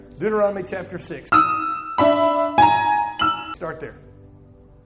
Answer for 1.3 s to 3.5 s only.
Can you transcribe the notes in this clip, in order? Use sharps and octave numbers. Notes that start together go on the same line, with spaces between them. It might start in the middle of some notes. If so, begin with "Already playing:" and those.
D#6 E6
D4 E5 B5
G#5 A#5
E6 F#7